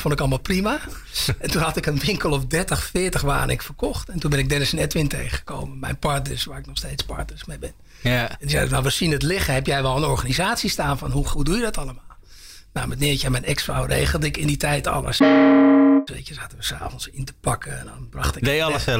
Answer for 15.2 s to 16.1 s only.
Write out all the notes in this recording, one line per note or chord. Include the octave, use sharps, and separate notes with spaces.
C#4 A#4 D#5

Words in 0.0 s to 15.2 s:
Vond ik allemaal prima. en toen had ik een winkel of 30, 40 waar ik verkocht. En toen ben ik Dennis en Edwin tegengekomen. Mijn partners, waar ik nog steeds partners mee ben. Ja. En die zeiden, nou, we zien het liggen. Heb jij wel een organisatie staan van hoe, hoe doe je dat allemaal? Nou, met Neertje en mijn ex-vrouw regelde ik in die tijd alles.